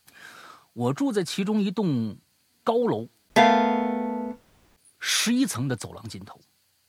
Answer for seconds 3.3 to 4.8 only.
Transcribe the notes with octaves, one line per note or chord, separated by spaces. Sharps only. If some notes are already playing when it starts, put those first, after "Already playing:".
A3 B3 A#4 F5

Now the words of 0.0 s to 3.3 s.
我住在其中一栋高楼